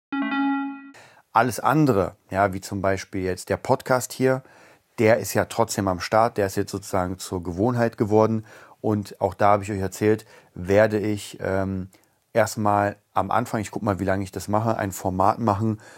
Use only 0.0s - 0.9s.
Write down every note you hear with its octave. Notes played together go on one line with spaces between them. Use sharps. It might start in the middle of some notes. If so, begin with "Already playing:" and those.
C#4
A3
C#4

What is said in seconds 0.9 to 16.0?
Alles andere, ja, wie zum Beispiel jetzt der Podcast hier, der ist ja trotzdem am Start, der ist jetzt sozusagen zur Gewohnheit geworden. Und auch da habe ich euch erzählt, werde ich ähm, erstmal am Anfang, ich gucke mal, wie lange ich das mache, ein Format machen,